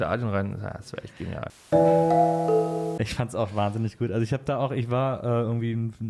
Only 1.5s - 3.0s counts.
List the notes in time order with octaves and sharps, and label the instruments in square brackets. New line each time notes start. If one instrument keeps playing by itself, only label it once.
[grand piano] E3 [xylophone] D5
[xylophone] F5
A4